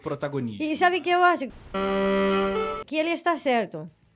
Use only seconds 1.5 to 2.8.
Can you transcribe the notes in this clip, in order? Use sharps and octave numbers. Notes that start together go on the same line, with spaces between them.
G3
A4